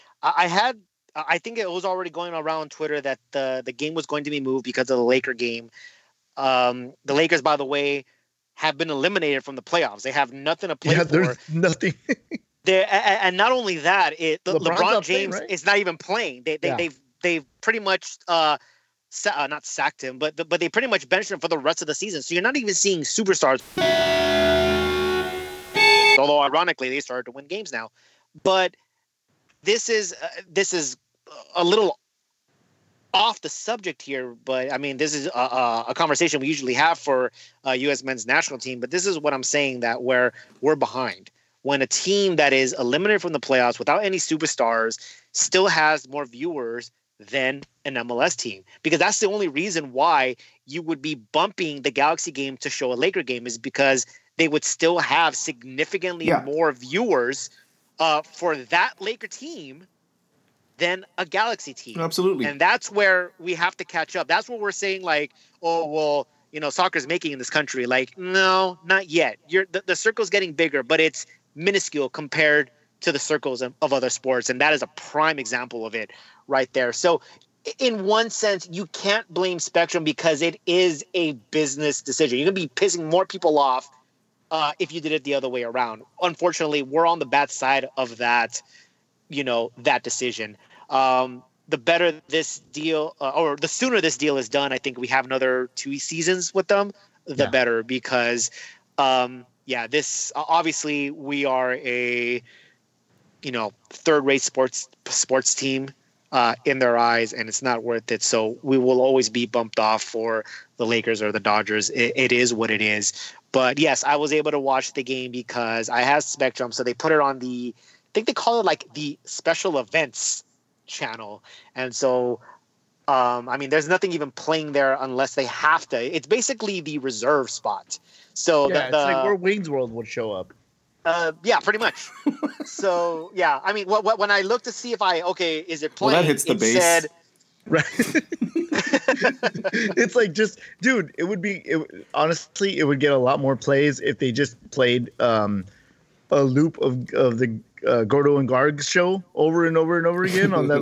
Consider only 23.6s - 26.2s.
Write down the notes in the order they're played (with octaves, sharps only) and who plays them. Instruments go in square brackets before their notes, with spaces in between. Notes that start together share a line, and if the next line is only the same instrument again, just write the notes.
[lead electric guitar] F#4 E5
[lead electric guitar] G#4 [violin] A5 C#7